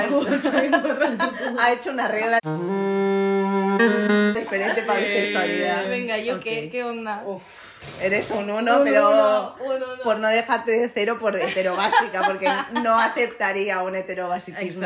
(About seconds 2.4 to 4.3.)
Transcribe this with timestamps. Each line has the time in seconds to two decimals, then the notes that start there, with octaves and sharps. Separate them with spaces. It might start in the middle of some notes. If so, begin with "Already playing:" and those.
2.45 D#3
2.57 F3
2.69 G3
3.79 A#3
3.88 G#3
4.09 G#3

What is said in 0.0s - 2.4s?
tucu. Soy un 4 de tucu. Ha hecho una regla